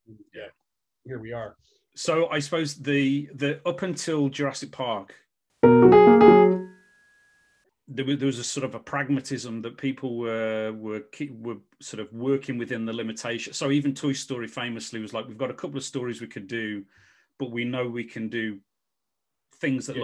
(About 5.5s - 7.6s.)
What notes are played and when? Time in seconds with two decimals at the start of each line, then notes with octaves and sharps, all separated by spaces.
5.63 B2 A#4
5.82 F#3 F#4
5.92 G#4
6.07 A#3
6.21 G#4
6.28 F#3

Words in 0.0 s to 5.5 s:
And yeah, here we are. So I suppose the the up until Jurassic Park,